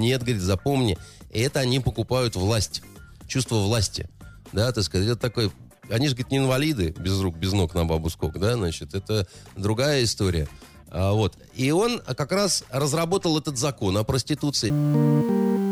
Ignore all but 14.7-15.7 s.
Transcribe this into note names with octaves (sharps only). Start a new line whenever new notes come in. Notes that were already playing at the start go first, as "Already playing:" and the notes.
Already playing: D3
A#3
G3